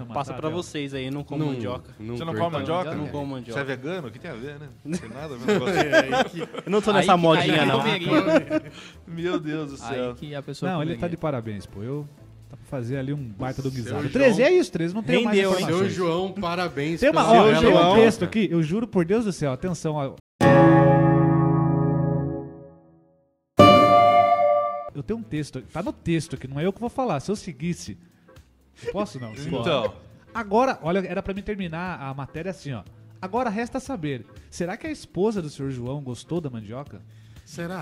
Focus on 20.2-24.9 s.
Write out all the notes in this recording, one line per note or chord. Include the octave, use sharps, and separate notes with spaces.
E2 C#3
D5 F5